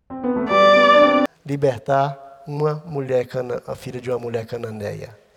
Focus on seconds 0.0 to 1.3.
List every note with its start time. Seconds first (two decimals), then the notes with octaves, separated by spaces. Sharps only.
0.10 C4
0.24 B3
0.36 A3
0.50 G3 D5
0.76 B3
0.95 D4
1.02 C4